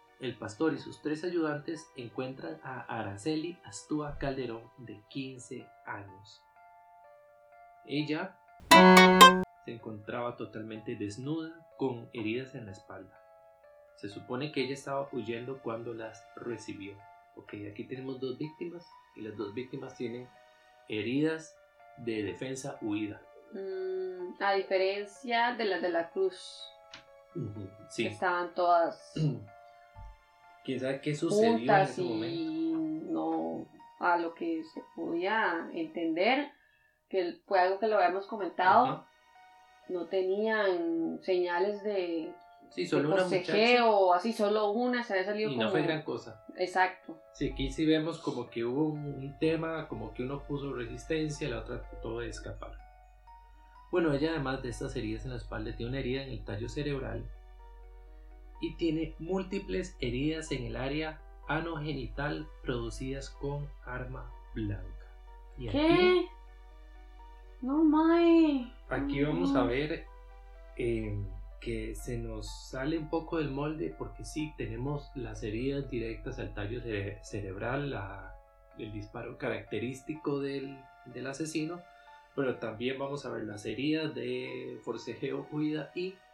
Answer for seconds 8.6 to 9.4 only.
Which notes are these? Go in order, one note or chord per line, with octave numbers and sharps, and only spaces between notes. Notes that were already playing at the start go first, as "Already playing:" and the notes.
F#3 E4
F#4
C5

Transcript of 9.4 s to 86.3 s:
se encontraba totalmente desnuda, con heridas en la espalda. Se supone que ella estaba huyendo cuando las recibió. Ok, aquí tenemos dos víctimas y las dos víctimas tienen heridas de defensa huida. Mm, a diferencia de las de la cruz. sí. estaban todas. ¿Quién sabe qué sucedió en ese y No, a lo que se podía entender, que fue algo que lo habíamos comentado, no tenían señales de Sí, solo una muchacha. o así, solo una se había salido Y no fue gran cosa. Exacto. Sí, aquí sí vemos como que hubo un, tema, como que uno puso resistencia, la otra trató de escapar. Bueno, ella además de estas heridas en la espalda tiene una herida en el tallo cerebral y tiene múltiples heridas en el área anogenital producidas con arma blanca. ¿Y ¿Qué? No, mai. Aquí vamos a ver eh, que se nos sale un poco del molde porque sí, tenemos las heridas directas al tallo cerebral, el disparo característico del, asesino, pero también vamos a ver las heridas de forcejeo, huida y